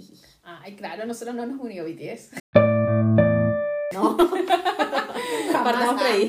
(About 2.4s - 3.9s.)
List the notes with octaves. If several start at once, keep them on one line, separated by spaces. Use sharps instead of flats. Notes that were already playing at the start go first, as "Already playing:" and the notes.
A2 D5
A2
E2 D5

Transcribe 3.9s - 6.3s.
No. Por ahí.